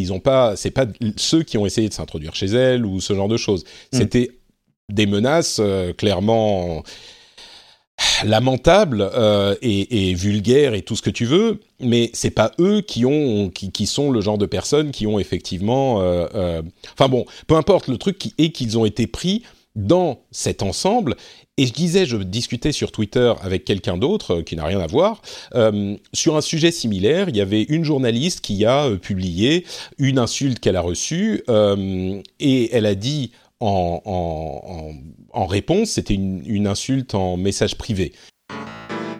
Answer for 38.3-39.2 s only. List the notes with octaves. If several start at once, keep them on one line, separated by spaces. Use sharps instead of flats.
G2 C#3 A3
A1
A#2 E3 G3 A3 E4